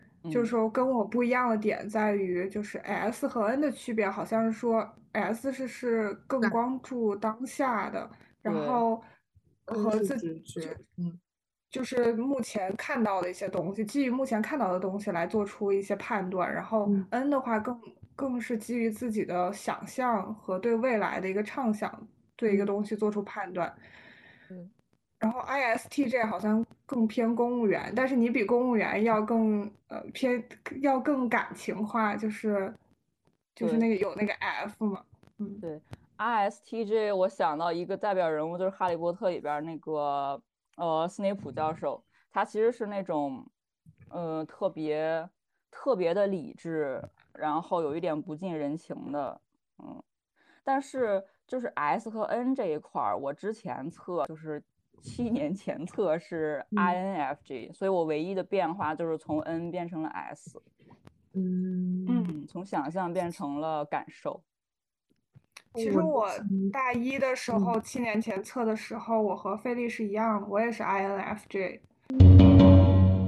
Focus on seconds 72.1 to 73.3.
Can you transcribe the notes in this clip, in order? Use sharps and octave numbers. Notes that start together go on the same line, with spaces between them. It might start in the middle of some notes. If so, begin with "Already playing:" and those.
Already playing: C4
F#2
F#2
F#2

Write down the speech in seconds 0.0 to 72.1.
就是嗯。说跟我不一样的点在于，就是 S 和 N 的区别好像是说 S 是是更关注当下的，然后和自己觉，嗯。就是目前看到的一些东西，基于目前看到的东西来做出一些判断，然后嗯。N 的话更 更是基于自己的想象和对未来的一个畅想，对一个嗯。东西做出判断。嗯。然后 ISTJ 好像更偏公务员，但是你比公务员要更呃偏 要更感情化，就是 就是那个有那个 F 嘛，嗯。对，ISTJ，我想到一个代表人物就是《哈利波特》里边儿那个 呃斯内普教授，他其实是那种呃特别特别的理智，然后有一点不近人情的，嗯，但是就是 S 和 N 这一块儿，我之前测就是 七年前测是嗯。INFJ，所以我唯一的变化就是从 N 变成了 S，嗯嗯，从想象变成了感受。其实我嗯大一的时嗯。候，七年前测的时候，我和菲利是一样的，我也是 INFJ，